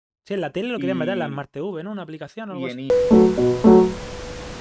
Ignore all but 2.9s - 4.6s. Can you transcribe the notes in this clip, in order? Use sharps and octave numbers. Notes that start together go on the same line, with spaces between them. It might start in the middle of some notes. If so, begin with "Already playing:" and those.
Already playing: B4
F#3 A3
B2
F#3 A3